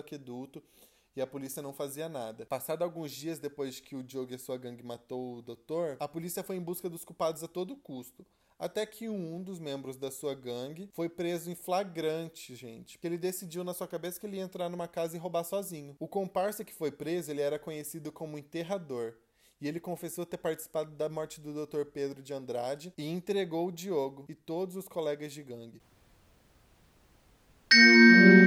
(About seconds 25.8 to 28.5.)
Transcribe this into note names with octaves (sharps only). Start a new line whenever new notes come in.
A#3 F4 G6 A#6 C#7
F#3 G3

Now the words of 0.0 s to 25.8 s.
aqueduto e a polícia não fazia nada. Passado alguns dias depois que o Diogo e sua gangue matou o doutor, a polícia foi em busca dos culpados a todo custo. Até que um dos membros da sua gangue foi preso em flagrante, gente. Porque ele decidiu na sua cabeça que ele ia entrar numa casa e roubar sozinho. O comparsa que foi preso, ele era conhecido como enterrador. E ele confessou ter participado da morte do Dr. Pedro de Andrade e entregou o Diogo e todos os colegas de gangue.